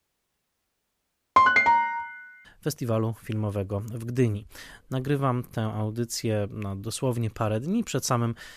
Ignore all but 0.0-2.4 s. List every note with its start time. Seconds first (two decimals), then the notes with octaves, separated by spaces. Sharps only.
1.36 C6
1.46 F#6
1.56 C7
1.66 A#5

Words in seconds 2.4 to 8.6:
Festiwalu Filmowego w Gdyni. Nagrywam tę audycję na dosłownie parę dni przed samym